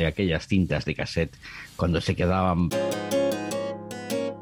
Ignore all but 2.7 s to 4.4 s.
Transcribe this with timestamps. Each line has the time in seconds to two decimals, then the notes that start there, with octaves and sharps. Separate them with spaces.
2.71 G#2 F3 G#3 C#4 F4
2.91 B3 D#4
3.11 C#4 F4
3.31 B3 D#4
3.51 A#3 C#4
3.91 B3
4.10 A#3 C#4